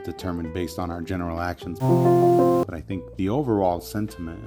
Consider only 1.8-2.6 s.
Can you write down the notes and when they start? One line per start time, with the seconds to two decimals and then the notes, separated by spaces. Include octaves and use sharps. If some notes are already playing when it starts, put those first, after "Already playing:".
Already playing: C3
1.89 F3
2.05 F4
2.22 F4
2.39 C4